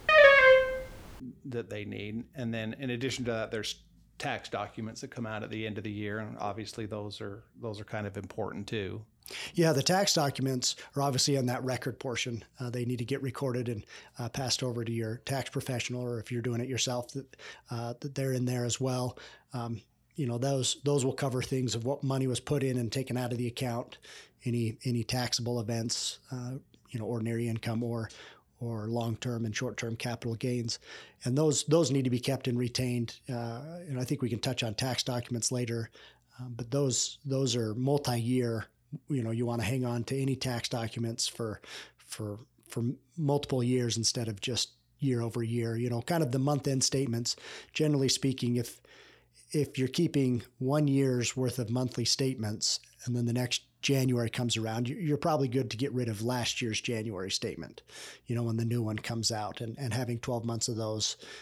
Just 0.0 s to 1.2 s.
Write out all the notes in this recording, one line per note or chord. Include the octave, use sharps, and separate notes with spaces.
D#5
D5
C#5
C5